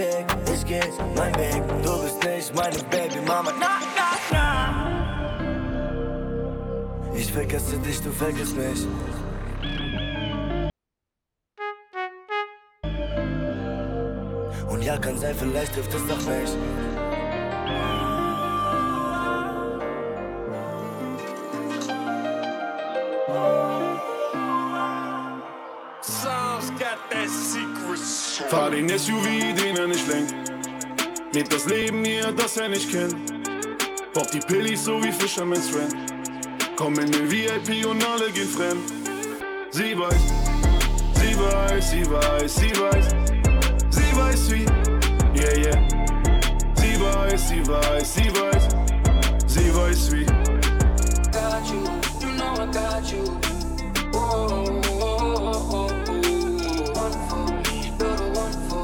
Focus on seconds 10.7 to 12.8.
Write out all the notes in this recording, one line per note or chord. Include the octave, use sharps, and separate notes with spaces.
G#4
F#4
G#4